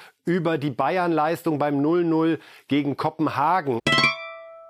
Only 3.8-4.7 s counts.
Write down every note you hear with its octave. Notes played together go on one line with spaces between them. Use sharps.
E5
C6
C#6
D6